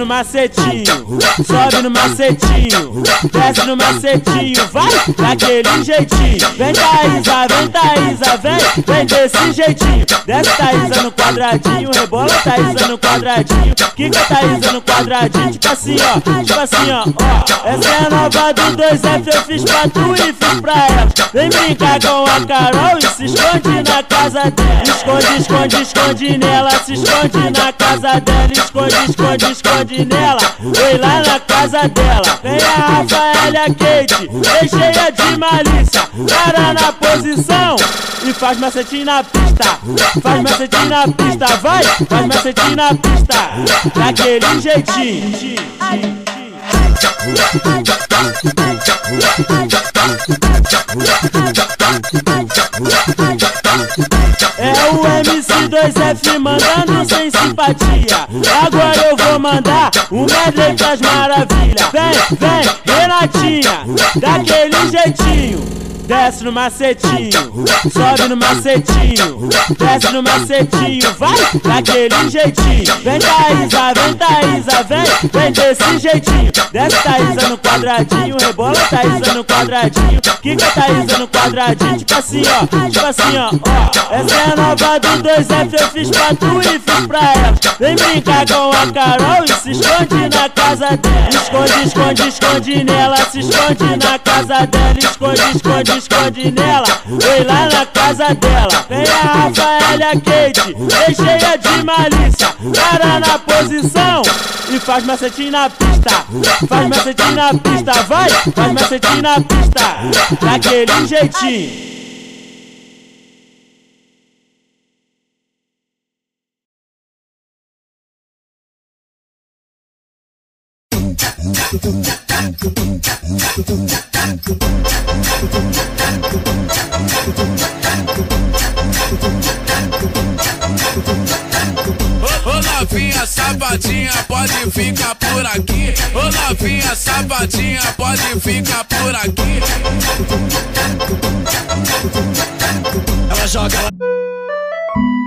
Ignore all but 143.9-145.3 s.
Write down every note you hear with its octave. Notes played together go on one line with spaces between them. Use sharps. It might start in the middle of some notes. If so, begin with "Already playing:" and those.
Already playing: F#3
B4
D5
E5
C#6
G#3 B3 B5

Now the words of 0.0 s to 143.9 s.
no macetinho, sobe no macetinho, desce no macetinho, vai daquele jeitinho. Vem Thaísa, vem Thaísa, vem, vem desse jeitinho. Desce Thaísa no quadradinho, rebola Thaísa no quadradinho. Kika Thaísa no quadradinho, tipo assim ó, tipo assim ó. Essa é a nova do 2F, eu fiz pra tu e fiz pra ela. Vem brincar com a Carol e se esconde na casa dela. Esconde, esconde, esconde nela, se esconde na casa dela. Esconde, esconde, esconde nela, foi lá na casa dela. Vem a Rafaela Kate, vem cheia de malícia. Para na posição e faz macetinho na pista. Faz macetinho na pista, vai, faz macetinho na pista. Daquele jeitinho. É o MC2F mandando sem simpatia. Agora eu vou mandar um medley pras maravilhas. Vem, vem, Renatinha, daquele jeitinho. Desce no macetinho, sobe no macetinho, desce no macetinho, vai daquele jeitinho. Vem Thaísa, vem Thaísa, vem, vem desse jeitinho. Desce Thaísa no quadradinho, rebola Thaísa no quadradinho. Kika Thaísa no quadradinho, tipo assim ó, tipo assim ó, ó. Essa é a nova do 2F, eu fiz pra tu e fiz pra ela. Vem brincar com a Carol e se esconde na casa dela. Esconde, esconde, esconde nela, se esconde na casa dela. Esconde, esconde, esconde nela, vem lá na casa dela. Vem a Rafaela Kate, vem cheia de malícia. Para na posição e faz macetinho na pista. Faz macetinho na pista, vai, faz macetinho na pista. Daquele jeitinho. Novinha safadinha, pode ficar por aqui. Ô novinha safadinha, pode ficar por aqui. Ela joga, ela